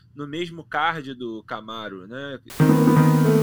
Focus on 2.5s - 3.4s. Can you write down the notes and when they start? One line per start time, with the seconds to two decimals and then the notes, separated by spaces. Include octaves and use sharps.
2.60 D#3 C4
2.69 B3
2.78 A#3
2.87 B3
2.96 D#3
3.25 A3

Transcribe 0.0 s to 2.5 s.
no mesmo card do Camaro, né?